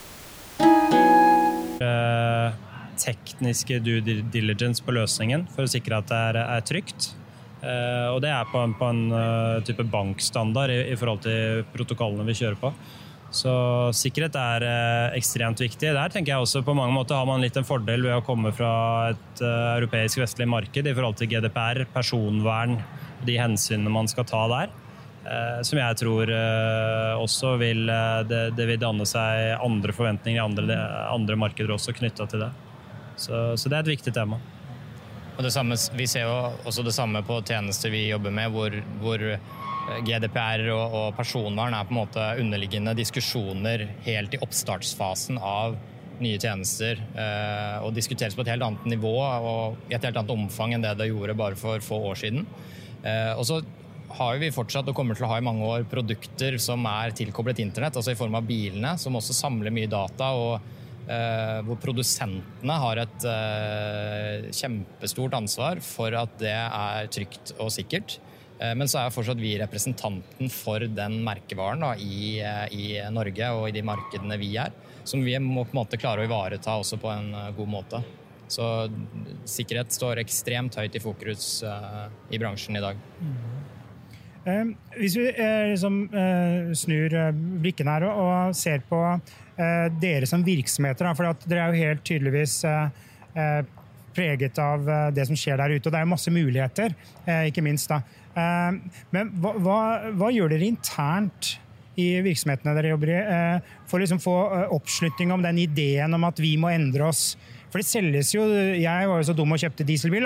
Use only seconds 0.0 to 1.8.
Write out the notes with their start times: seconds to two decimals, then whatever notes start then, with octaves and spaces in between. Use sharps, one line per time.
0.60 D#4 E4 G#5
0.91 F#3 B3 G#5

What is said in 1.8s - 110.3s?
eh, tekniske due diligence på løsningen for å sikre at det er, er trygt. Eh, og det er på en, på en type bankstandard i, i, forhold til protokollene vi kjører på. Så sikkerhet er ekstremt viktig. Der tenker jeg også på mange måter har man litt en fordel ved å komme fra et europeisk vestlig marked i forhold til GDPR, personvern, de hensynene man skal ta der. Eh, som jeg tror eh, også vil eh, det, det, vil danne seg andre forventninger i andre, andre markeder også knytta til det. Så, så, det er et viktig tema. Og det samme, vi ser jo også det samme på tjenester vi jobber med, hvor, hvor GDPR og, og, personvern er på en måte underliggende diskusjoner helt i oppstartsfasen av nye tjenester. Eh, og diskuteres på et helt annet nivå og i et helt annet omfang enn det det gjorde bare for få år siden. Eh, og så har vi fortsatt og kommer til å ha i mange år produkter som er tilkoblet internett, altså i form av bilene, som også samler mye data. og Uh, hvor produsentene har et uh, kjempestort ansvar for at det er trygt og sikkert. Uh, men så er fortsatt vi representanten for den merkevaren da, i, i, Norge og i de markedene vi er. Som vi må på en måte klare å ivareta også på en god måte. Så sikkerhet står ekstremt høyt i fokus i bransjen i dag. Mm. Ehm, hvis vi eh, liksom, eh, snur eh, blikken her og ser på dere som virksomheter, for dere er jo helt tydeligvis preget av det som skjer der ute. Og det er jo masse muligheter, ikke minst. da. Ehm, men hva, hva, hva gjør dere internt i virksomhetene dere jobber i, for å liksom få oppslutning om den ideen om at vi må endre oss? For det selges jo Jeg var jo så dum og kjøpte dieselbil